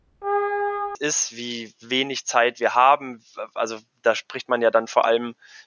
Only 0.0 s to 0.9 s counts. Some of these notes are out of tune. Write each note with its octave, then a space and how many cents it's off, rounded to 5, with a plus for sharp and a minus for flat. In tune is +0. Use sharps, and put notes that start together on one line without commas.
G#4 -30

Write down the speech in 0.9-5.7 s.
ist, wie wenig Zeit wir haben. Also da spricht man ja dann vor allem